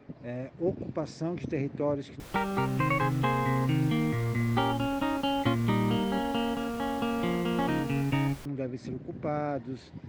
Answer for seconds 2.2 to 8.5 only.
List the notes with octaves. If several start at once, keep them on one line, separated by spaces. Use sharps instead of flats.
G3 G4 A#4
C3 G4 A#4
D#3 C5
C#5
C3 G#4 C5
A#3 G#4 C5
C3
D#3
A#3
A#2
A#2
C#4 G4 A#4
C#4
C#4 D#4
C#4
A#2 C#4 F4
G3 D#4
A#3
C#4
A#3
A#3
C#4
A#3
F3
A#3
C#4
C#3 D#4
C#3
C#3 D#4